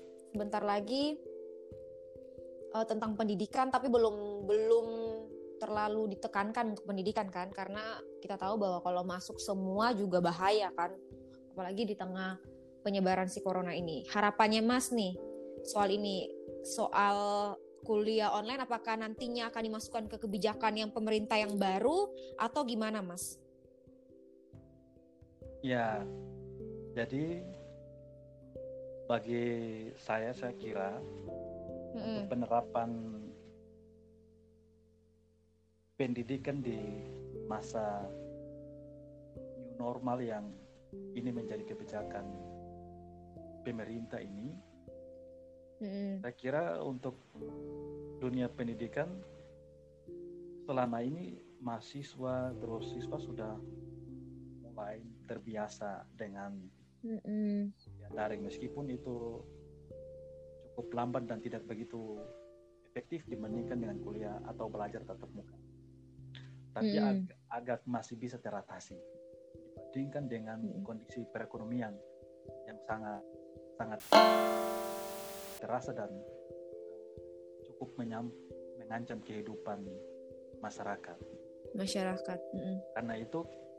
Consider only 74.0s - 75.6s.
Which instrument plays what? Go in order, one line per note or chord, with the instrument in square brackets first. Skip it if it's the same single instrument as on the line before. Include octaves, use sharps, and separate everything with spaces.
[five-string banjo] G3 A3 F4